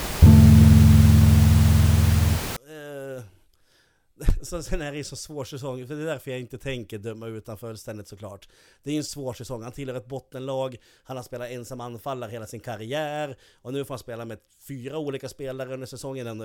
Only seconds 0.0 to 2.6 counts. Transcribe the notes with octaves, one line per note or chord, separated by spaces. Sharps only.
E2 G#2 D3 A3